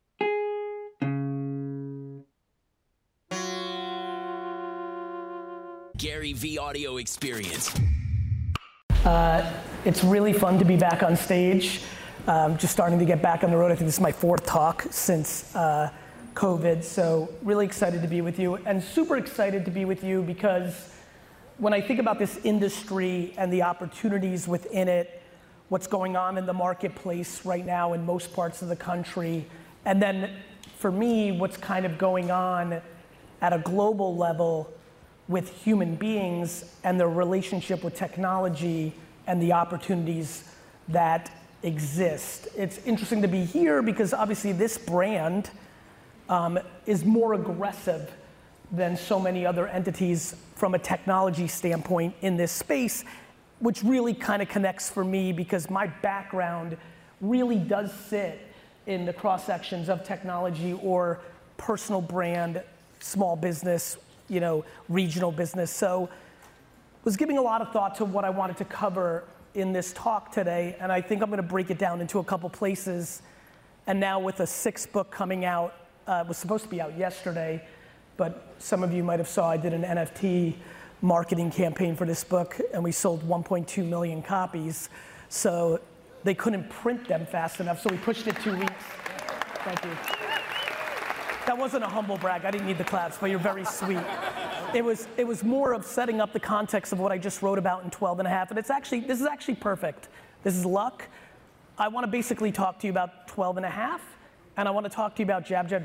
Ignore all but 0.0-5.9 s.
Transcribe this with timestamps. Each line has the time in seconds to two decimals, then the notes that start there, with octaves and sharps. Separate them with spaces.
0.21 G#4
1.02 C#3
3.31 F#3 F4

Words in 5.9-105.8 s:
GaryVee audio experience. It's really fun to be back on stage. Um, just starting to get back on the road. I think this is my fourth talk since uh, COVID, so really excited to be with you, and super excited to be with you because when I think about this industry and the opportunities within it, what's going on in the marketplace right now in most parts of the country, and then for me, what's kind of going on at a global level with human beings and their relationship with technology and the opportunities that exist. It's interesting to be here because obviously this brand um, is more aggressive than so many other entities from a technology standpoint in this space, which really kind of connects for me because my background really does sit in the cross sections of technology or personal brand, small business, you know, regional business. So was giving a lot of thought to what I wanted to cover in this talk today, and I think I'm gonna break it down into a couple places. And now with a sixth book coming out, uh, was supposed to be out yesterday, but some of you might have saw I did an NFT marketing campaign for this book, and we sold 1.2 million copies. So they couldn't print them fast enough, so we pushed it two weeks. Thank you. That wasn't a humble brag. I didn't need the claps, but you're very sweet. It was, it was more of setting up the context of what I just wrote about in 12 and a half. And it's actually, this is actually perfect. This is luck. I want to basically talk to you about 12 and a half, and I want to talk to you about jab, jab,